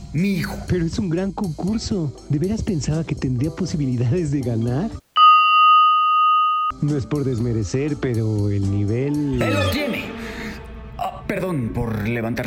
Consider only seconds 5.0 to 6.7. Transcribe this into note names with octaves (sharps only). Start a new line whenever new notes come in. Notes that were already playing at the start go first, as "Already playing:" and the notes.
D#6 F#7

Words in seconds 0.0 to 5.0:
mi hijo. Pero es un gran concurso. ¿De veras pensaba que tendría posibilidades de ganar?